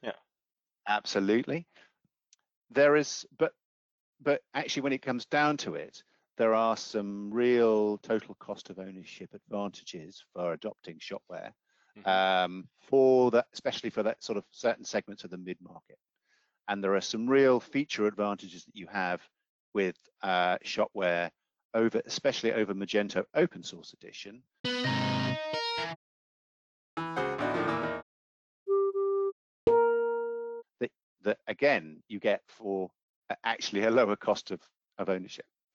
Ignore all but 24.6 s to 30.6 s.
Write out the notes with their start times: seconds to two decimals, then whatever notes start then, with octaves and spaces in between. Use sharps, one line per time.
24.65 B3
24.84 G#2 C3 D#5 A#5
25.54 A#4
25.78 E3
26.97 E3
27.16 C#2 F#4 G#4 C5 F#5
27.38 A1 D2 B3 D4 D#4 F#4
27.54 A2 D3 D#3 F3
27.67 E2 A#2 E3 A#3 D6 E6
27.82 E2 A#3 D#4
28.68 G4
28.94 G4
29.67 A#4